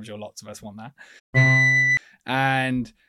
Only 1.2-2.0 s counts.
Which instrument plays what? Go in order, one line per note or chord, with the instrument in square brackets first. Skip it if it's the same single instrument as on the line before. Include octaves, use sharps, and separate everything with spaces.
[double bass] C3 [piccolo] B6